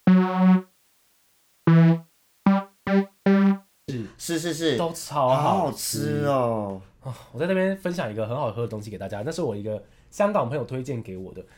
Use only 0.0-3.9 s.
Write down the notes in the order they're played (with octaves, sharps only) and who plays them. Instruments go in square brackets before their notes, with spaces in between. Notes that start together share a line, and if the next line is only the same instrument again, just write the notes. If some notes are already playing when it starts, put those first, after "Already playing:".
[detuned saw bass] F#3
E3
G3
G3
G3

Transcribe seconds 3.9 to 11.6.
西，是是是，都超好好好吃哦。我在那边分享一个很好喝的东西给大家，那是我一个香港朋友推荐给我的。